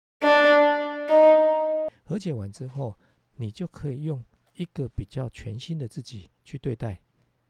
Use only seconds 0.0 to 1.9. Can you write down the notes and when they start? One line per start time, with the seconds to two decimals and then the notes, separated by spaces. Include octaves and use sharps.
0.23 D4
1.09 D#4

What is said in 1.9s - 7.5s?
和解完之后，你就可以用一个比较全新的自己去对待